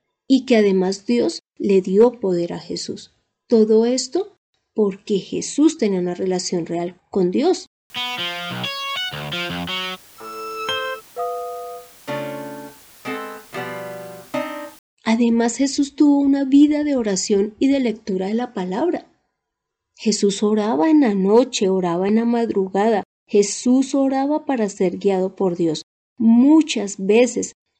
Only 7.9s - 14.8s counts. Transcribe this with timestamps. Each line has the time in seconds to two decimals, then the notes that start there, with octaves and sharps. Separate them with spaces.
7.96 B3
8.18 F3
8.50 B1
8.65 C#5
8.97 F#5
9.13 D2
9.33 F3
9.50 F2
9.69 F#3
10.20 A2 A4 D6 E6
10.69 C5 G7
11.16 B4 F5 D#6
12.07 C#3 A3 C#4 D4 F4
13.05 G#3 B3 C4 A4
13.53 B2 F3 G3 B3
14.34 C4 D4 D#4 D#5